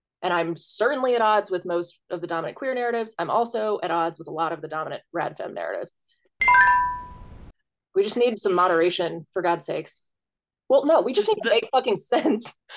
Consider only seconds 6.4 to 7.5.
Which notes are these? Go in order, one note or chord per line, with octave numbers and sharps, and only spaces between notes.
C7
B5
G6
A6
B5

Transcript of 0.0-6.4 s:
and I'm certainly at odds with most of the dominant queer narratives. I'm also at odds with a lot of the dominant rad fem narratives.